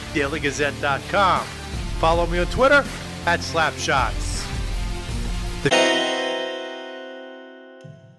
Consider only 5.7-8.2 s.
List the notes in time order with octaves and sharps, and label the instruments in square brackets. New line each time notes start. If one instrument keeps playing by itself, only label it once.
[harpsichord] C4 E4 F#4 B4 D#5 A#5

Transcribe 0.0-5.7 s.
dailygazette.com. Follow me on Twitter at slapshots. The